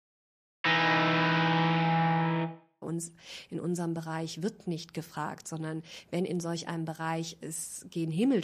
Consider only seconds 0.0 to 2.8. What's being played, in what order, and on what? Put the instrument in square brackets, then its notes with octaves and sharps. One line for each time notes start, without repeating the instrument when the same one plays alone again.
[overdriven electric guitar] E3 D#4